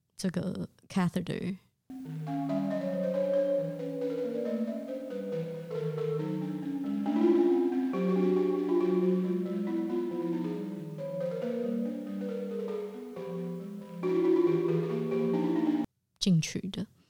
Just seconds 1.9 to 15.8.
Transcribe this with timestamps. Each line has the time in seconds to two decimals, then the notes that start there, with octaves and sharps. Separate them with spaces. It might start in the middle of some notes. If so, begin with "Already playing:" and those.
Already playing: C4
2.05 D#3
2.27 C#4 F5
2.49 G3 E5
2.70 F#3 D#5
2.81 C#5
2.92 F#3 C5
3.03 C5
3.14 D4 C#5
3.24 C5
3.34 C#5
3.36 D4
3.58 E3
3.79 C#4 B4
4.01 D4 B4
4.10 A#4
4.18 B4
4.24 A#3
4.35 D5
4.45 A3 D#5
4.67 C#4 E5
4.88 D4 C5
5.10 G3 B4
5.32 E3 B4
5.54 E3
5.71 A4
5.75 D#3 A#4
5.97 D#3 A4
6.19 F#3 D#4
6.42 D4
6.62 C#4
6.84 G#3
7.06 A3 D4
7.16 E4
7.21 F4
7.27 C#4
7.35 F4
7.50 C4
7.72 C4
7.93 F#3 G4
8.08 F#4
8.16 D4
8.22 F#4
8.36 D4 G4
8.58 D4
8.69 F4
8.80 F#3 F#4
9.02 F#3
9.24 G#3 F4
9.45 G#3
9.67 B3 E4
9.89 B3 F4
10.11 F3 E4
10.22 E4
10.33 F3 D#4
10.44 G#4
10.54 G3
10.77 D#3
10.98 F3 C#5
11.20 F3 C5
11.31 A#4
11.42 A#3 B4
11.63 G3
11.85 D4
12.07 G3
12.21 B4
12.28 G3 A#4
12.51 G3 G#4
12.59 A4
12.68 G3 G#4
12.94 B3
13.16 F3 G4
13.37 F3
13.60 G#3
13.81 F3
14.03 D4 F#4
14.09 E4
14.14 F4
14.24 D4 E4
14.36 F4
14.46 E3 G4
14.68 E3 G#4
14.83 G#4
14.90 A#3 G4
15.11 F3 G4
15.33 D4 D#4
15.44 E4
15.56 A#3 D#4
15.67 D4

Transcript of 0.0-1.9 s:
这个 catheter